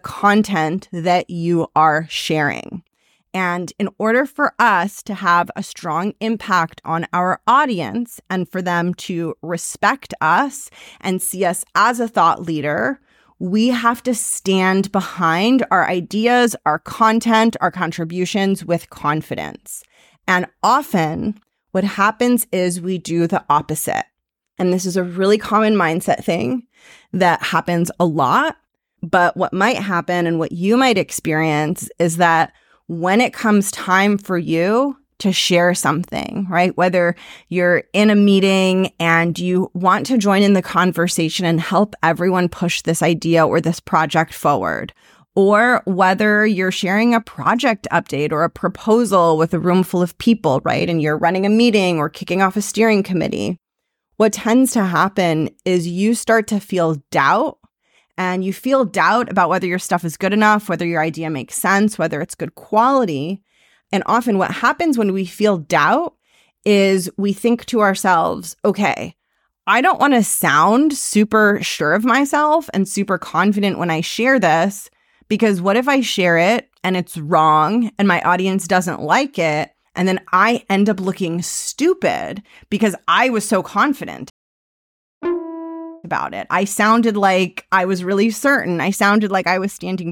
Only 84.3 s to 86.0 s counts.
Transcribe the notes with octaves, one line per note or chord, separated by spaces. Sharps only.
D4 E4 F4